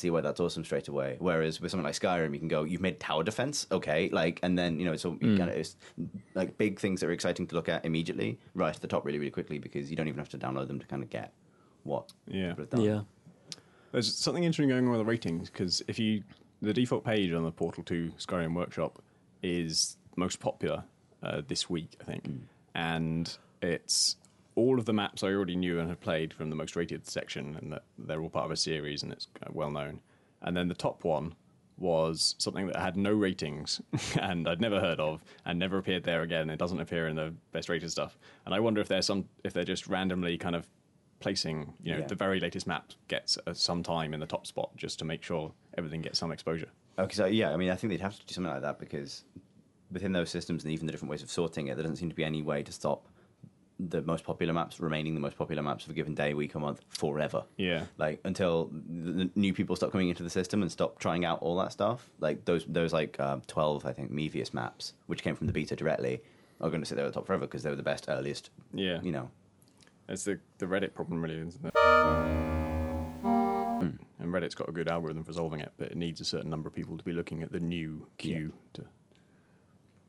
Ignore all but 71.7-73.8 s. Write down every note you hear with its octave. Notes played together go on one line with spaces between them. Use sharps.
E2 A#4 D5 D#5
D#2
G3 A#3